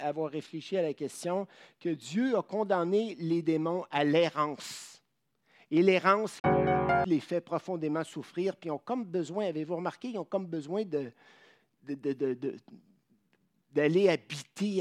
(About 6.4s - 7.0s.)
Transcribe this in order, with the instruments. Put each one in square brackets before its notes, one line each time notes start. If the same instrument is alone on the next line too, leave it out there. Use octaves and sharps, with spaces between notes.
[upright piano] D#2 C#3 F#3 C#4 F#5
F#5
F5